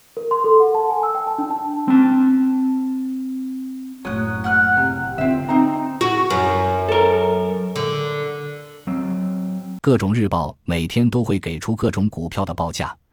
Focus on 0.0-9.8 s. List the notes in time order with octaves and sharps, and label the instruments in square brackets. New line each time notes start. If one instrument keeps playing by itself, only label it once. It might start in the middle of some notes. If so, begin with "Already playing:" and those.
[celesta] A#4
C6
A4
F#5
A5
G#5
E6
G5
A5
D4
A5
[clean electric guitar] C4 A5
[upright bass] F#1 A2 [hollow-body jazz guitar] F#3 [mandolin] D#6 F#6
[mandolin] F#5 F6 F#6
[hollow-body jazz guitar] C3
[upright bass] D3 F4 [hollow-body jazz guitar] C4 E5
[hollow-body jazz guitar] C4 D#4 A#5
[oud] F#4
F#2
[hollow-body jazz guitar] A4 A#4
[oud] D3
[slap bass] F#3 C4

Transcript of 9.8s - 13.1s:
各种日报每天都会给出各种股票的报价，